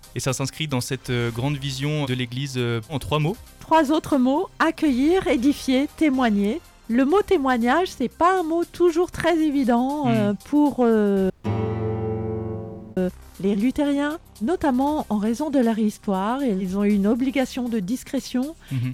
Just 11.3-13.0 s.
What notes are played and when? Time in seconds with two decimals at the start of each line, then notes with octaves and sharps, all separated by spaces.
11.44 F2 A2 G3